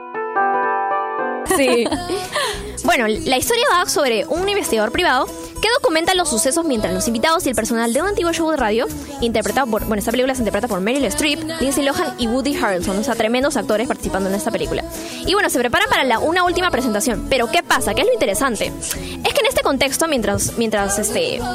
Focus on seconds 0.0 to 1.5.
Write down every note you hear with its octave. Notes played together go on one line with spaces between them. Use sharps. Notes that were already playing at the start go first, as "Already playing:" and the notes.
Already playing: B3 F4 B4
A4
G3 B3 F4 G4
B4
A4
D5
B3 D4 F4 C5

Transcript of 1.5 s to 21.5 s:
Sí. Bueno, la historia va sobre un investigador privado que documenta los sucesos mientras los invitados y el personal de un antiguo show de radio, interpretado por, bueno, esta película se interpreta por Meryl Streep, Lindsay Lohan y Woody Harrelson, o sea, tremendos actores participando en esta película. Y bueno, se preparan para la, una última presentación. Pero ¿qué pasa? ¿Qué es lo interesante? Es que en contexto, mientras, mientras este,